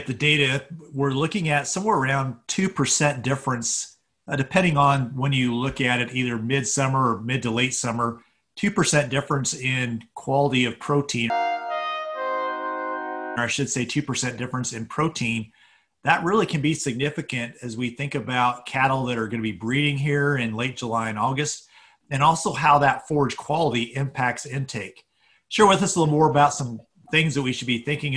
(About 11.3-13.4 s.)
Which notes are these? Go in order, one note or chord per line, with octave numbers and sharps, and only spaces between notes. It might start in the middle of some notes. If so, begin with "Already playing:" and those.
Already playing: A#3 D#4 F#4 F5
D#5
C4 D#4 F#4 C5
C5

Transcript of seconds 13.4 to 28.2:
or I should say 2% difference in protein. That really can be significant as we think about cattle that are going to be breeding here in late July and August, and also how that forage quality impacts intake. Share with us a little more about some things that we should be thinking